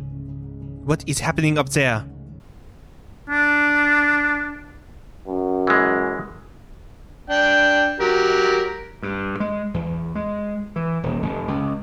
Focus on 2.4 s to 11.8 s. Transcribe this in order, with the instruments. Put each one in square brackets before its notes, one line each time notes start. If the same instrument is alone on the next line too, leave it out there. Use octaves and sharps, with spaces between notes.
[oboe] D4
[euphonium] F#2
[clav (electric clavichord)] E3 G#3
[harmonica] D4 G5
F#3 G4 A#4
[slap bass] G2
G#3
E2
G#3
E3
D#1
F1
C#2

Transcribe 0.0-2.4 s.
What is happening up there?